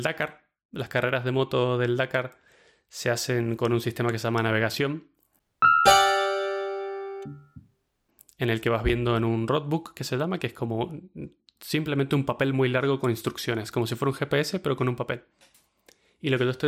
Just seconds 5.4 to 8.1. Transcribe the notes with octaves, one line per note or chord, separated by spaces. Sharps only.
E6 F6
G4 D5 F#5